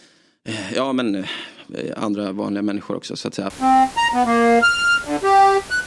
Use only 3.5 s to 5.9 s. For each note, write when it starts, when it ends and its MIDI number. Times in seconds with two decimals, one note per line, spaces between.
3.61 3.83 60
3.97 4.08 82
4.14 4.23 59
4.25 4.59 58
4.62 4.97 89
5.05 5.16 50
5.24 5.57 67
5.70 5.79 90